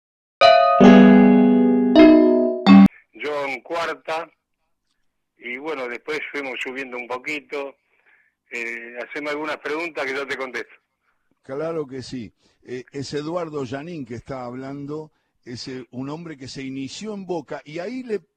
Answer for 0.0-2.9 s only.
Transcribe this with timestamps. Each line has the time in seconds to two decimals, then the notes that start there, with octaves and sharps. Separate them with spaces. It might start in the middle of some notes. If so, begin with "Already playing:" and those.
0.41 C#5 E5 F5 D#6
0.81 G3 B3 G4 G#4
1.96 D#4 F#4 E5
2.67 G3 C#4 G5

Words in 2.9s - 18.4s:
Yo en cuarta, y bueno, después fuimos subiendo un poquito. Eh, haceme algunas preguntas que yo te contesto. Claro que sí. Eh, es Eduardo Janín que está hablando, es eh, un hombre que se inició en Boca y ahí le